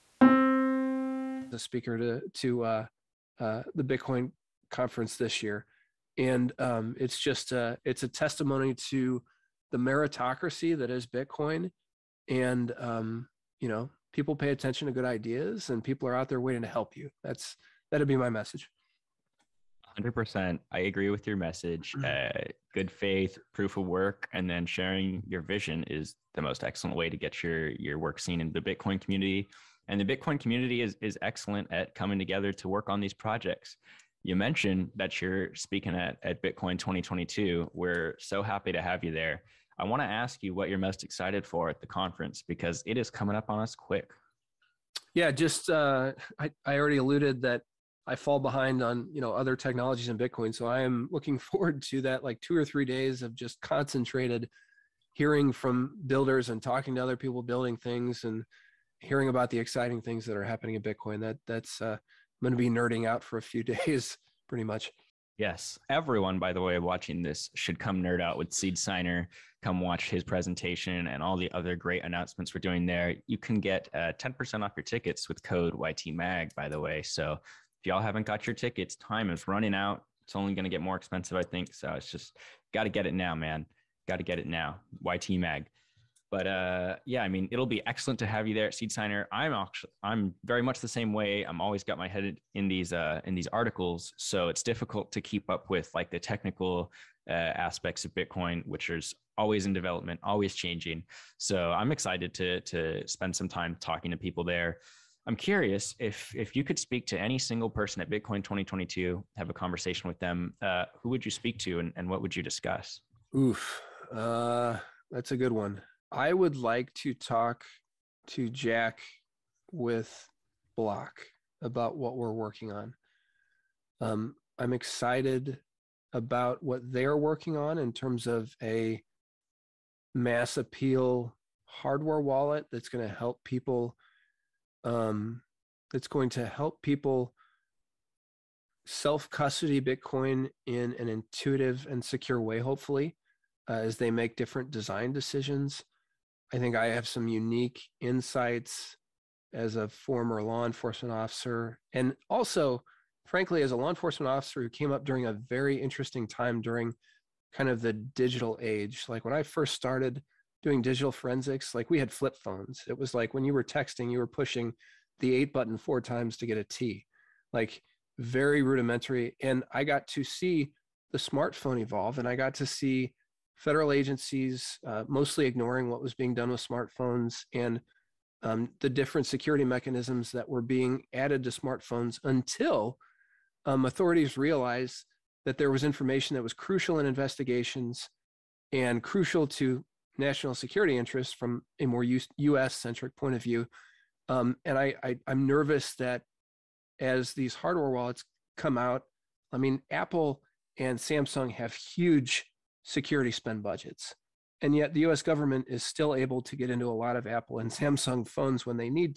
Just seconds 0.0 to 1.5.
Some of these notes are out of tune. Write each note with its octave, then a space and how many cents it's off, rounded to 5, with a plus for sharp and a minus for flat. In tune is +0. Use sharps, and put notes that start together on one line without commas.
C4 +10